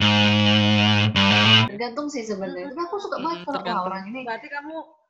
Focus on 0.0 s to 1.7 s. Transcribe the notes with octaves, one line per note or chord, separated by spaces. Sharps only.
G#2
G2
G#2
A2